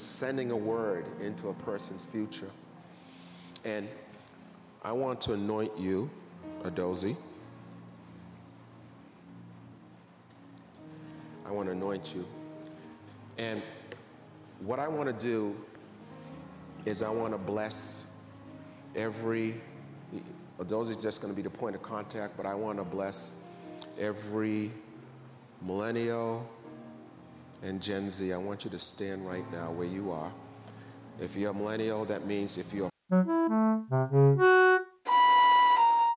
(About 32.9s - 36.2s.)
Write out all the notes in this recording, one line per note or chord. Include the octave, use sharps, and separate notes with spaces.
F#3
E4
A3
C3
C#3
F#4
B5
A#5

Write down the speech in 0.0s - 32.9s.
sending a word into a person's future. And I want to anoint you, Edozi. I want to anoint you. And what I want to do is I want to bless every, those are just going to be the point of contact, but I want to bless every millennial and Gen Z. I want you to stand right now where you are. If you're a millennial, that means if you're